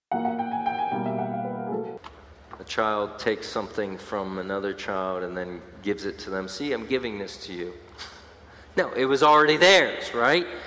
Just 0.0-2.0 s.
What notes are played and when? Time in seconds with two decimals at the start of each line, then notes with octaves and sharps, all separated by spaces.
0.11 A#2 F#3 A#3 F#5
0.25 F#5
0.39 G5
0.51 G#5
0.66 G5
0.78 G#5
0.91 B2 G3 A#3 G5
1.06 E5
1.18 F#5
1.32 F5
1.44 B4
1.58 A#4
1.67 G#4
1.71 A2 F#3 A3 A4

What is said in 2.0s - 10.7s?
a child takes something from another child and then gives it to them. See, I'm giving this to you. No, it was already theirs, right?